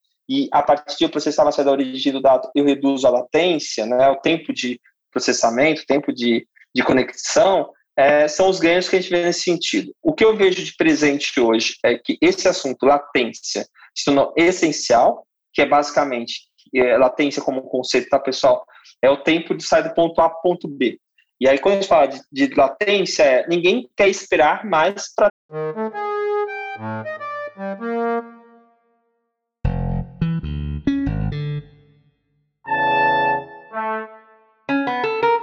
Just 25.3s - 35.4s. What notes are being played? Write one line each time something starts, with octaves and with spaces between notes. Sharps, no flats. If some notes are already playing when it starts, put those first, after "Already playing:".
D#3
A3
G#4
G5
A2
D#5
D5
G3
A#3
F1
E3
D2
C#4
G#1
D3
E2 C#3 A5
A3
C#4
B3
A4
A#4